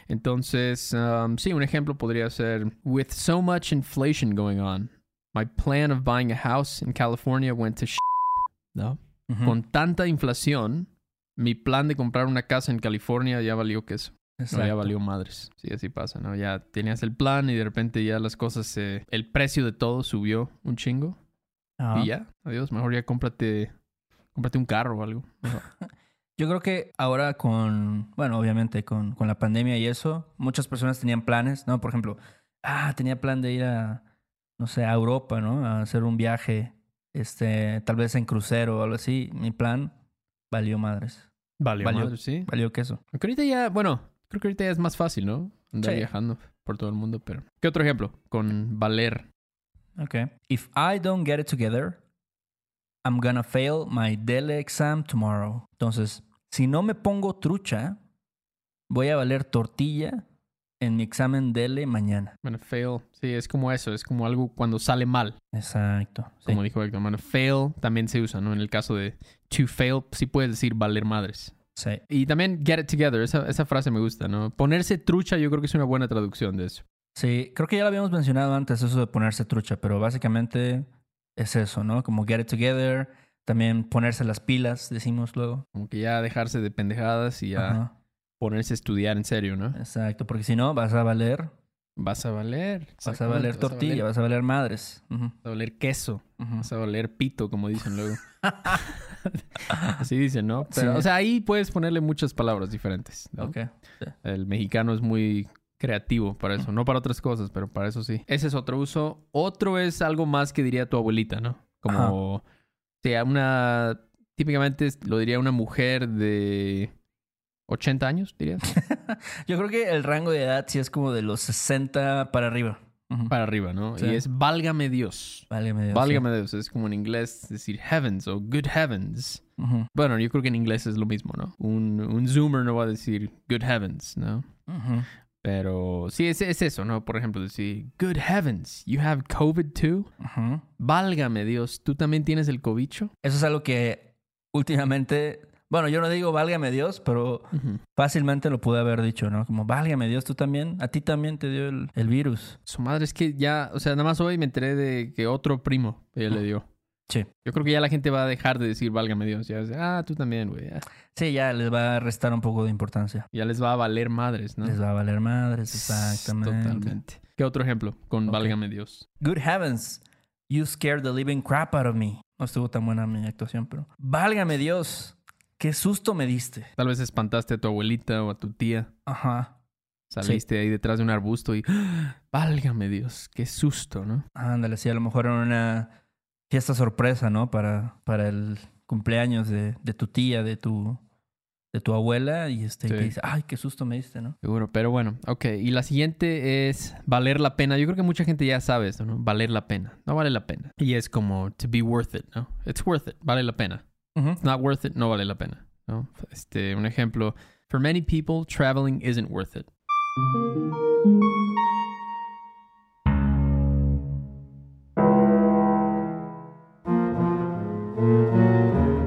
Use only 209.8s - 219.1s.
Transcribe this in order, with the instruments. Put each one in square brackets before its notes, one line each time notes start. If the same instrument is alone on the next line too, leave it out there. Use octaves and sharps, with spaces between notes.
[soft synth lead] D6
C3
A#3
D#3
A#4
G#3
C#6
A#5
[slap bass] C#2
[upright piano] C#2 E3
[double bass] F3 A#3
B2 F3
G#2
A#2 A3
A#2 F#3
D#2 C#3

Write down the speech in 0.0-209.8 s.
Entonces, um, sí, un ejemplo podría ser, with so much inflation going on, my plan of buying a house in California went to shit, ¿no? Con tanta inflación, mi plan de comprar una casa en California ya valió queso. No, ya valió madres. Sí, así pasa, ¿no? Ya tenías el plan y de repente ya las cosas se... El precio de todo subió un chingo. Y ya, adiós. Mejor ya cómprate... Cómprate un carro o algo. Yo creo que ahora con, bueno, obviamente con, con la pandemia y eso, muchas personas tenían planes, ¿no? Por ejemplo, ah, tenía plan de ir a, no sé, a Europa, ¿no? A hacer un viaje, este, tal vez en crucero o algo así. Mi plan valió madres. Valió, Valió. madres, sí. Valió queso. Aunque ahorita ya... Bueno, creo que ahorita ya es más fácil, ¿no? Andar Sí. viajando por todo el mundo, pero... ¿Qué otro ejemplo? Con valer. Ok. If I don't get it together, I'm gonna fail my DELE exam tomorrow. Entonces, si no me pongo trucha, voy a valer tortilla en mi examen DELE mañana. Bueno, fail. Sí, es como eso. Es como algo cuando sale mal. Exacto. sí. Como dijo Héctor. Bueno, fail también se usa, ¿no? En el caso de to fail, sí puedes decir valer madres. Sí. Y también get it together, esa, esa frase me gusta, ¿no? Ponerse trucha yo creo que es una buena traducción de eso. Sí, creo que ya lo habíamos mencionado antes, eso de ponerse trucha, pero básicamente es eso, ¿no? Como get it together, también ponerse las pilas, decimos luego. Como que ya dejarse de pendejadas y ya Ajá, ponerse a estudiar en serio, ¿no? Exacto, porque si no, vas a valer, Vas a valer. vas a valer tortilla, Vas vas a valer madres. Ujú, a valer, queso. Vas a valer pito, como dicen luego. Así dicen, ¿no? Sí. Pero, o sea, ahí puedes ponerle muchas palabras diferentes. ¿no? Ok. sí. El mexicano es muy creativo para eso. No para otras cosas, pero para eso sí. Ese es otro uso. Otro es algo más que diría tu abuelita, ¿no? Como, o sea, una... Típicamente lo diría una mujer de 80 años, dirías. Yo creo que el rango de edad sí es como de los 60 para arriba. Para arriba, ¿no? Sí. Y es válgame Dios. Válgame Dios. Válgame Dios. Es como en inglés decir heavens o good heavens. Bueno, yo creo que en inglés es lo mismo, ¿no? Un, un zoomer no va a decir good heavens, ¿no? Pero sí, es, es eso, ¿no? Por ejemplo, decir, good heavens, you have COVID too. Válgame Dios, ¿tú también tienes el cobicho? Eso es algo que últimamente, bueno, yo no digo válgame Dios, pero fácilmente lo pude haber dicho, ¿no? Como, válgame Dios, tú también, a ti también te dio el, el virus. Su madre es que ya, o sea, nada más hoy me enteré de que otro primo ella le dio. Sí. Yo creo que ya la gente va a dejar de decir válgame Dios. Ya, dice, ah, tú también, güey. Sí, ya les va a restar un poco de importancia. Ya les va a valer madres, ¿no? Les va a valer madres, exactamente. Totalmente. ¿Qué otro ejemplo? Con Ok. válgame Dios. Good heavens, you scared the living crap out of me. No estuvo tan buena mi actuación, pero... Válgame Dios, qué susto me diste. Tal vez espantaste a tu abuelita o a tu tía. Ajá. Saliste ahí detrás de un arbusto y ¡ah! válgame Dios, qué susto, ¿no? Ándale, sí, a lo mejor en una fiesta sorpresa, ¿no? Para, para el cumpleaños de, de tu tía, de tu, de tu abuela, y este, Sí. que dice, ay, qué susto me diste, ¿no? Seguro, pero bueno, ok. Y la siguiente es valer la pena. Yo creo que mucha gente ya sabe esto, ¿no? Valer la pena. No vale la pena. Y es como to be worth it, ¿no? It's worth it. Vale la pena. Ujú. It's not worth it. No vale la pena, ¿no? Este, un ejemplo. For many people, traveling isn't worth it.